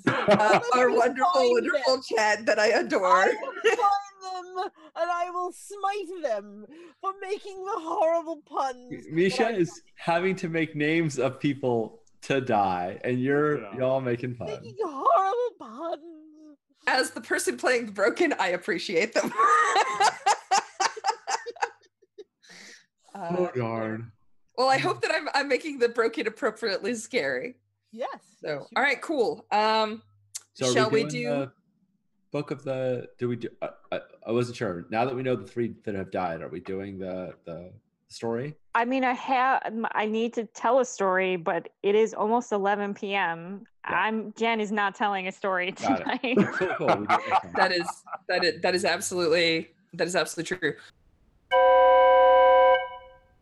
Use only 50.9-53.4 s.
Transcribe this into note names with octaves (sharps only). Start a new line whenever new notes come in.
C5 F#5 B5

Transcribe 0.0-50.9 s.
Uh, our wonderful, find wonderful them. chat that I adore. I will find them and I will smite them for making the horrible puns. Misha that I- is having to make names of people to die, and you're Yeah. y'all making fun. making horrible puns. As the person playing the broken, I appreciate them. Uh, Oh darn! well, I hope that I'm I'm making the broken appropriately scary. Yes. So, all right, cool. Um, So Shall we doing do- the book of the? Do we do? I, I, I wasn't sure. Now that we know the three that have died, are we doing the the story? I mean, I have. I need to tell a story, but it is almost 11 p.m. Yeah. I'm Jen is not telling a story tonight. Cool, cool. We got this one. that is that is that is absolutely that is absolutely true.